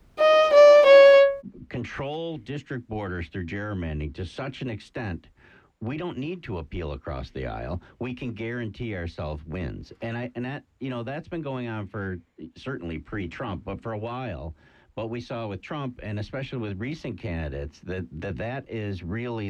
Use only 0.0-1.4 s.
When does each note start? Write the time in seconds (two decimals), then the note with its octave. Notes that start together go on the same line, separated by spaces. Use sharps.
0.19 D#5
0.53 D5
0.86 C#5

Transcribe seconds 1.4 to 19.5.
control district borders through gerrymandering to such an extent we don't need to appeal across the aisle. We can guarantee ourselves wins, and I and that you know that's been going on for certainly pre-Trump, but for a while. But we saw with Trump, and especially with recent candidates, that that, that is really